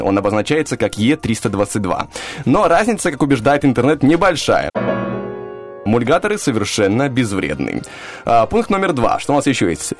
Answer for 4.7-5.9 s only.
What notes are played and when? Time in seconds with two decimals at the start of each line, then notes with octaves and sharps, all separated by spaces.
4.75 B1 A#2 G3 B3 E4 B4 C#5
4.87 B4 C#5
5.12 F#4 G#4